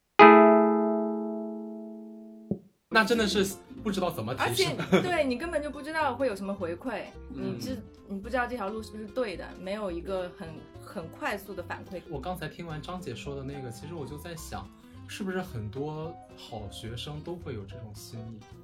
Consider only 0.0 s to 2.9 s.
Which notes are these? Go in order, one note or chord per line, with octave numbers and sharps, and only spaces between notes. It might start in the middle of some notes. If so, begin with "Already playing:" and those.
A3 E4 G#4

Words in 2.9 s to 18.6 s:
那真的是不知道怎么提而且。对你根本就不知道会有什么回馈，嗯你知你不知道这条路是不是对的，没有一个很很快速的反馈。我刚才听完张姐说的那个，其实我就在想，是不是很多好学生都会有这种心理，